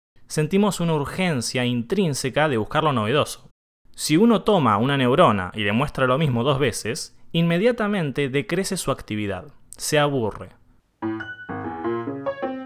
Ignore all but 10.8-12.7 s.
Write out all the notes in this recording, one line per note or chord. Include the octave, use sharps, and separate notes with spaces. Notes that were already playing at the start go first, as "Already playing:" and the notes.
A2
F#6
G#1
E2
A#2
C#3
C#5
C4